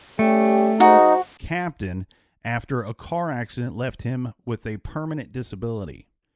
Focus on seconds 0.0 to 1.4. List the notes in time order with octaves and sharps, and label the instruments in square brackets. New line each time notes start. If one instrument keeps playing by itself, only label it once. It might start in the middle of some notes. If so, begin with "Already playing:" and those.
[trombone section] G3 C#4 G4 [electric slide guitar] A3
[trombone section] G#2 G#3 C5 [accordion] D#4 [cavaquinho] F#4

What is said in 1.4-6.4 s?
captain after a car accident left him with a permanent disability.